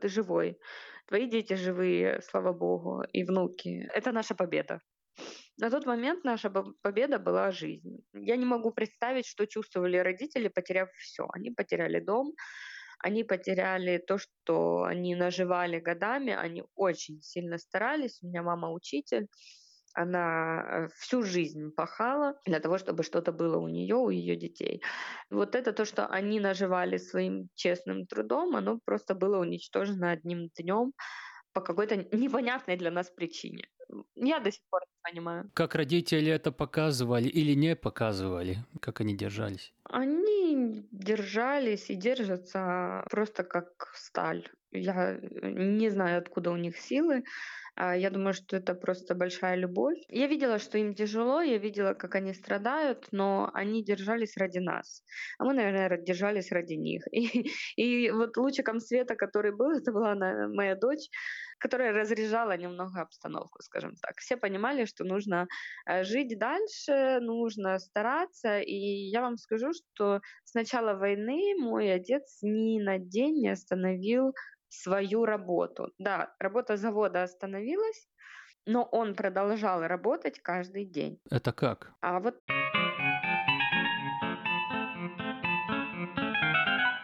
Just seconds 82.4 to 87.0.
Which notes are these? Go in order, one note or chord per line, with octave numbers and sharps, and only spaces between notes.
C#3 C#5 D#5
F3 G#3 C5 D5
C#3 F#5 G#5
F3 G#3 G5 A5
C#3 A5 B5
G#5 A#5
F3 A3 C#4 G#5 A#5
G#5 A#5
C#3
F3 A3 C#4
F3 A5 B5
A3 C4
F3
A3 C4
F3 A5 B5
A3 C#4
F3
A3 C#4
G#5
D#3 F5 G5
E5 F#5
G#3 C4 F5 G5
F#5 G#5
B5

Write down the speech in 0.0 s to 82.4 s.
ты живой. Твои дети живые, слава богу, и внуки. Это наша победа. На тот момент наша победа была жизнь. Я не могу представить, что чувствовали родители, потеряв все. Они потеряли дом, они потеряли то, что они наживали годами, они очень сильно старались. У меня мама учитель, она э, всю жизнь пахала для того, чтобы что-то было у нее, у ее детей. Вот это то, что они наживали своим честным трудом, оно просто было уничтожено одним днем по какой-то непонятной для нас причине. Я до сих пор не понимаю. Как родители это показывали или не показывали? Как они держались? Они держались и держатся просто как сталь. Я не знаю, откуда у них силы. А, я думаю, что это просто большая любовь. Я видела, что им тяжело, я видела, как они страдают, но они держались ради нас. А мы, наверное, держались ради них. И, и вот лучиком света, который был, это была моя дочь, которая разряжала немного обстановку, скажем так. Все понимали, что нужно э, жить дальше, нужно стараться. И я вам скажу, что с начала войны мой отец ни на день не остановил свою работу. Да, работа завода остановилась, но он продолжал работать каждый день. Это как? А вот